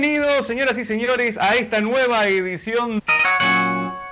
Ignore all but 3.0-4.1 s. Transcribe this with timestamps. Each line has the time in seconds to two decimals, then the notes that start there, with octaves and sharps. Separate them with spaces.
3.08 A#4 D#5
3.19 D#5
3.25 C#5 F#5
3.40 A#2 F#3 C#4 C#5 F#5